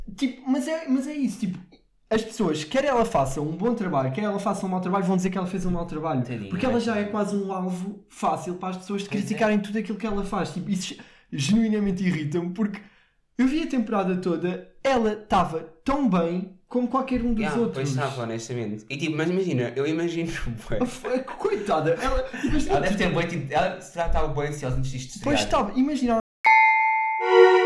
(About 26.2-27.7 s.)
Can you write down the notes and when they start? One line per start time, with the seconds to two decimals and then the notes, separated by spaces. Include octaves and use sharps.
26.45 A5 C7 C#7
27.18 F#4 A#4 B5